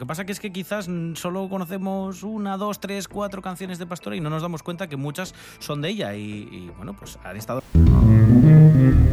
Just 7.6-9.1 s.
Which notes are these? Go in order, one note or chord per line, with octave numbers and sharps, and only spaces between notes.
E2
B1
A2
B2
D#3
C3
D1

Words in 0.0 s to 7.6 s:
que pasa que es que quizás solo conocemos una, dos, tres, cuatro canciones de Pastora y no nos damos cuenta que muchas son de ella y, y, bueno, pues han estado